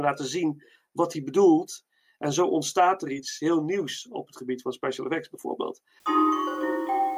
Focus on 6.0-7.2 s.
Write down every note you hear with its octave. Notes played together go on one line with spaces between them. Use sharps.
D#4 F4 G4 A5 C6 D#6
C#6
C5
E4 F#4
F#4 G5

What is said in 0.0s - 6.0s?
laten zien wat hij bedoelt. En zo ontstaat er iets heel nieuws op het gebied van special effects bijvoorbeeld.